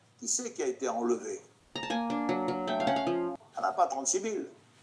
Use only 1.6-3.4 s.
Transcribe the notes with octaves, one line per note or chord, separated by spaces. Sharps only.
A#5
A5
A#3 G#5
D4
F#3
F#3
A3 G5
F5
C#4 F#5
F5
F3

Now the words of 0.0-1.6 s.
qui c'est qui a été enlevé?